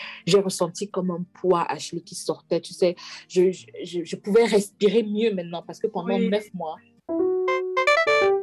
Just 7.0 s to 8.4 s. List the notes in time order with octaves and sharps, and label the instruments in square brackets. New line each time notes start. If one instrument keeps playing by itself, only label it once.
[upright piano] E4
F#4
[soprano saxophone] C5
C5
D5
E5
[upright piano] A4 [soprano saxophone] D5
[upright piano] G4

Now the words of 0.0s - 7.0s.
j'ai ressenti comme un poids Ashley qui sortait. Tu sais, je, je, je pouvais respirer mieux maintenant parce que pendant neuf mois,